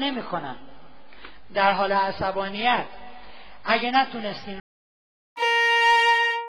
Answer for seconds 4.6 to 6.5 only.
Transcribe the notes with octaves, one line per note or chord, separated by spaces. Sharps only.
A#4 A#5